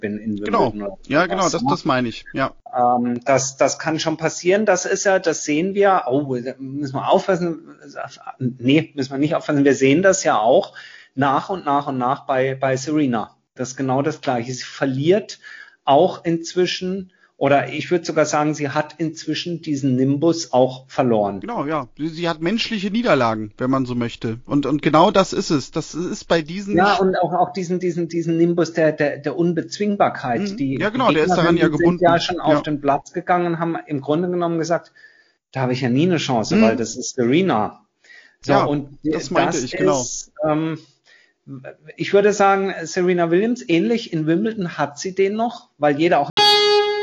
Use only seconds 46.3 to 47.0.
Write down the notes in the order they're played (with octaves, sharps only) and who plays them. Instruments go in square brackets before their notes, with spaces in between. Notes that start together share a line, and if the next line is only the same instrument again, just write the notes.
[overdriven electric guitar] G#4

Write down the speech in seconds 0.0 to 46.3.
bin in Genau. Ja, genau, das, das meine ich. Ja. Ähm, das, das kann schon passieren. Das ist ja, das sehen wir. Oh, müssen wir aufpassen. Nee, müssen wir nicht aufpassen. Wir sehen das ja auch nach und nach und nach bei, bei Serena. Das ist genau das Gleiche. Sie verliert auch inzwischen Oder ich würde sogar sagen, sie hat inzwischen diesen Nimbus auch verloren. Genau, ja. Sie, sie, hat menschliche Niederlagen, wenn man so möchte. Und, und genau das ist es. Das ist bei diesen. Ja, und auch, auch diesen, diesen, diesen Nimbus der, der, der Unbezwingbarkeit. Mhm. Die, ja, genau, die der ist daran ja gebunden. sind ja schon auf den Platz gegangen, haben im Grunde genommen gesagt, da habe ich ja nie eine Chance, mhm. weil das ist Serena. So, ja, und das meinte das ich, genau. Ist, ähm, ich würde sagen, Serena Williams, ähnlich in Wimbledon hat sie den noch, weil jeder auch